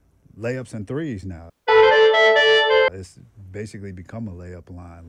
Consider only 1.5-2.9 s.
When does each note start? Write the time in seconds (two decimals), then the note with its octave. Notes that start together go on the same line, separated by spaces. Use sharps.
1.68 A4 B4
1.82 C5
1.90 D5
2.13 E5
2.35 D5
2.69 C5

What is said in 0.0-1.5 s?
layups and threes now.